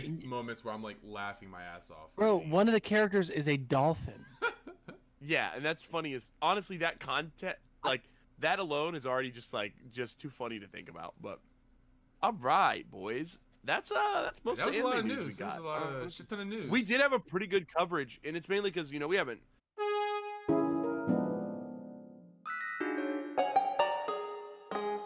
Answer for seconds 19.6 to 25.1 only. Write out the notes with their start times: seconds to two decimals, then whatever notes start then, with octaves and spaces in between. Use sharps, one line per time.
19.79 G#4
20.48 D#3 C#4 E4 G#4
20.84 A#4
21.07 F3 G#3 B3 D4
22.46 D#6 E6 F#6 B6
22.61 A#6
22.80 D4 D#4 F4 F#4 G#4
22.98 C#5
23.38 C#5 F#5 G#5
23.56 G5
23.79 F#4 D5 A#5
24.08 G#4
24.71 G#3 G#4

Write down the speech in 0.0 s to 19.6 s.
many moments where I'm like laughing my ass off. Bro, one of the characters is a dolphin. Yeah, and that's funny. Is honestly that content like that alone is already just like just too funny to think about. But all right, boys, that's uh that's most That was a lot of anime news we news. That was got. a lot Uh, of shit ton of news. we did have a pretty good coverage, and it's mainly because you know we haven't